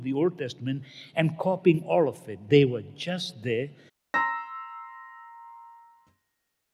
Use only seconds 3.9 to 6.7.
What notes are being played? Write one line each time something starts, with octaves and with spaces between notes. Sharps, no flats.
A#5 C6 E6 A#6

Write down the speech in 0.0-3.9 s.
the Old Testament and copying all of it. They were just there